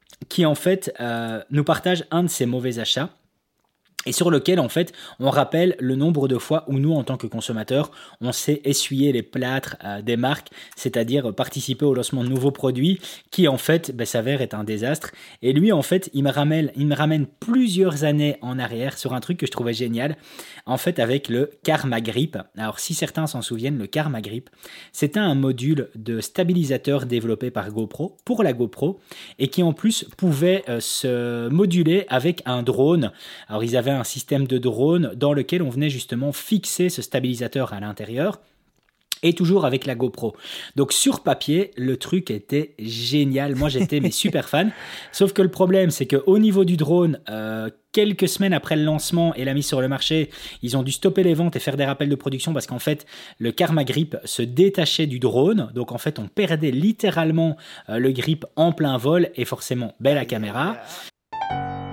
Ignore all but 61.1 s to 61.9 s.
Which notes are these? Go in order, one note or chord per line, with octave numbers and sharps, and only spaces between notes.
A5
G5
F#1 F#5